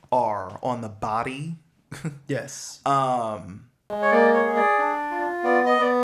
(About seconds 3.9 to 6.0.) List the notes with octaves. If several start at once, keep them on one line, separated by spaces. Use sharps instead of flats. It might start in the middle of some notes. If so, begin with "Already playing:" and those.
Already playing: G#3
C#5
A#3 D5
C#5
G#4
D5
D4
F4
B3 D5
D#5
B3 D5